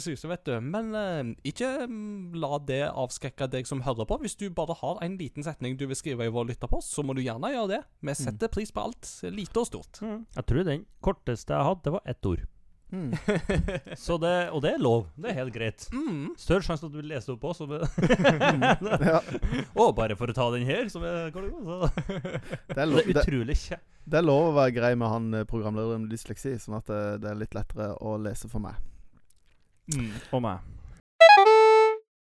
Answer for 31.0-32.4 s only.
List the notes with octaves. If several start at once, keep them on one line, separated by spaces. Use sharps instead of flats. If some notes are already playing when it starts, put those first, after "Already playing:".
E5
G#5
G4
A4